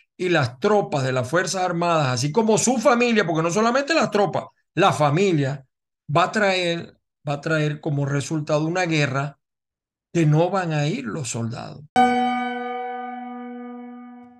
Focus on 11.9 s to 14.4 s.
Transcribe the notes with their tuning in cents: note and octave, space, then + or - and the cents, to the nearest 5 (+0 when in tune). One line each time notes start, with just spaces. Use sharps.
B3 -30 F#5 +25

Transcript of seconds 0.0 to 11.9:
y las tropas de las Fuerzas Armadas, así como su familia, porque no solamente las tropas, la familia va a traer, va a traer como resultado una guerra que no van a ir los soldados.